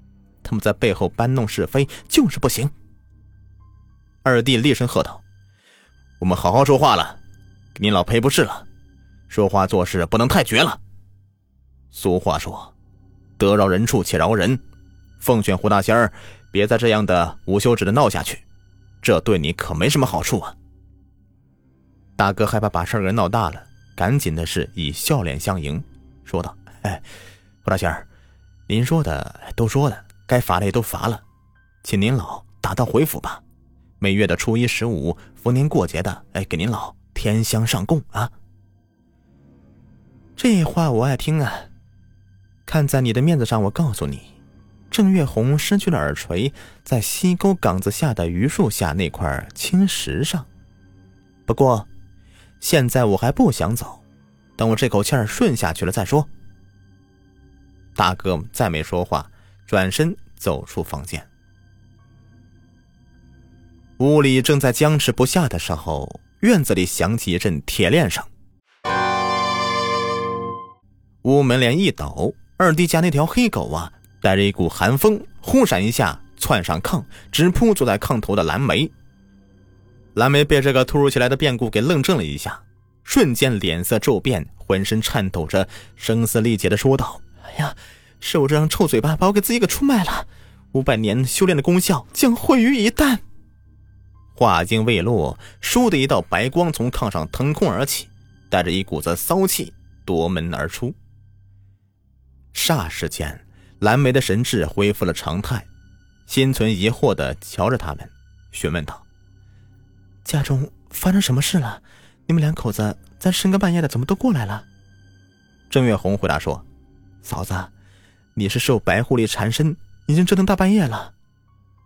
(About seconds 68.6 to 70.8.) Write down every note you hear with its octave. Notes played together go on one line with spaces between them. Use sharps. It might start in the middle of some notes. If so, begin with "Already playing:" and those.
F#2 A#2 A#3 F#4 B4 D5 G5 C6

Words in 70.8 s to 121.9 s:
屋门帘一抖，二弟家那条黑狗啊，带着一股寒风，忽闪一下窜上炕，直扑坐在炕头的蓝莓。蓝莓被这个突如其来的变故给愣怔了一下，瞬间脸色骤变，浑身颤抖着，声嘶力竭的说道：“哎呀，是我这张臭嘴巴把我给自己给出卖了，五百年修炼的功效将毁于一旦。”话音未落，倏的一道白光从炕上腾空而起，带着一股子骚气夺门而出。霎时间，蓝莓的神智恢复了常态，心存疑惑的瞧着他们，询问道：“家中发生什么事了？你们两口子在深更半夜的怎么都过来了？”郑月红回答说：“嫂子，你是受白狐狸缠身，已经折腾大半夜了。”